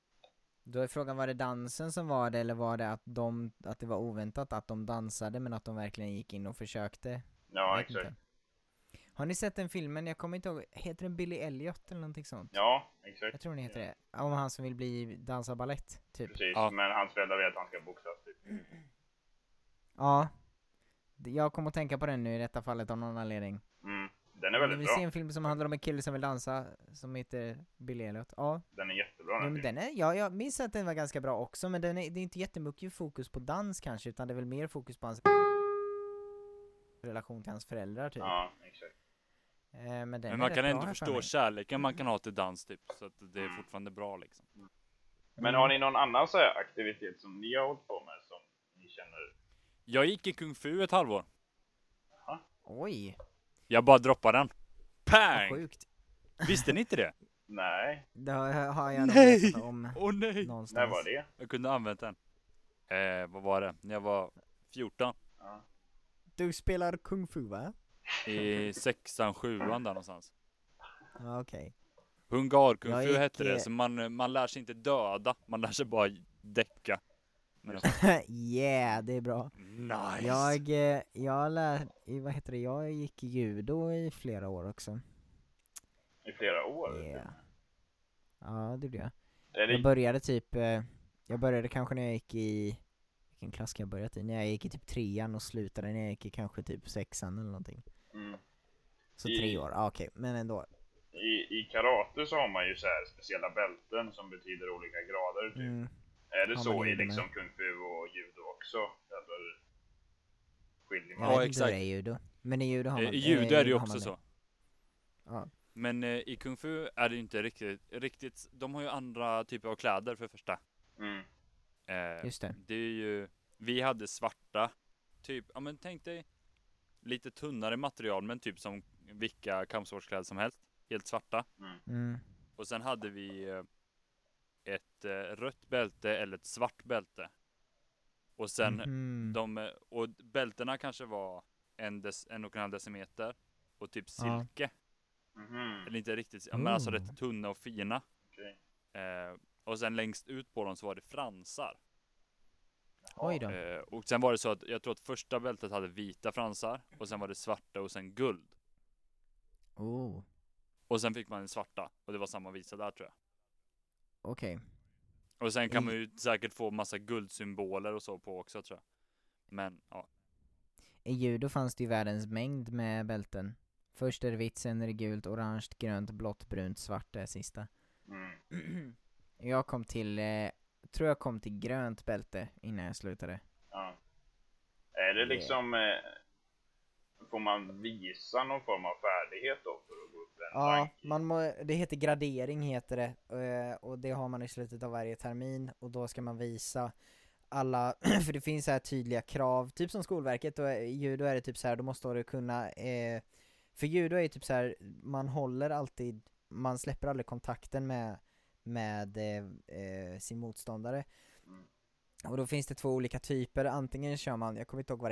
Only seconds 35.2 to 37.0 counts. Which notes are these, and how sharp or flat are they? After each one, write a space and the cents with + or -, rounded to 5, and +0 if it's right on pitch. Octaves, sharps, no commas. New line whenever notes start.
G#4 -30